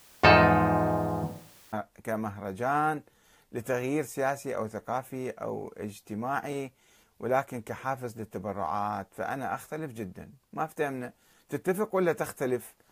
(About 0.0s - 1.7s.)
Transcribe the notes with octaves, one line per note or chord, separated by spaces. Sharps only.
E2 G#2 F3 D#4 A4